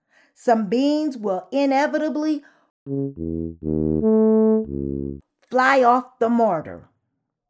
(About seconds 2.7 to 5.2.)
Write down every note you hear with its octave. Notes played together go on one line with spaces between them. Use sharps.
C#3
E2
D#2
A3
C#2